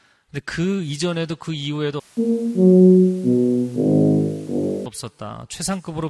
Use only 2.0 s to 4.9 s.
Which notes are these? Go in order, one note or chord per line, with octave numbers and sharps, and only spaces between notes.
A#3
F#3
B2
G#1
G1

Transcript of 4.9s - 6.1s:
없었다. 최상급으로